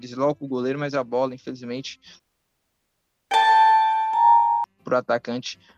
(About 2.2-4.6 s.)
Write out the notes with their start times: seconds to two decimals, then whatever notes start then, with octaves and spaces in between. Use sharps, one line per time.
3.31 G5 A5
4.13 G#5 A#5